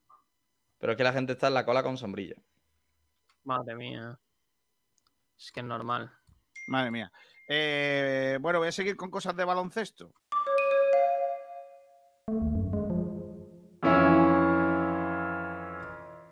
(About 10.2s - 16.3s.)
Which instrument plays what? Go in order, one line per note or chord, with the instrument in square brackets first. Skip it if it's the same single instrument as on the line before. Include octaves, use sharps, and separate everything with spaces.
[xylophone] D6
C#5
D#7
C#5
F5
[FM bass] A3
D#2
F#2
G#3
F3
[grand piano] F2 E3 C#4 E4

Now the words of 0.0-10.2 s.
Pero es que la gente está en la cola con sombrilla. Madre mía. Es que es normal. Madre mía. Eh, bueno, voy a seguir con cosas de baloncesto.